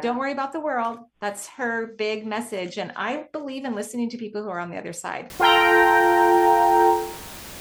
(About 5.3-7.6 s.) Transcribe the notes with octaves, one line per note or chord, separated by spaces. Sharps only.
F4 A4 G5 A#5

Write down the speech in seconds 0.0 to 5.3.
don't worry about the world. That's her big message. And I believe in listening to people who are on the other side.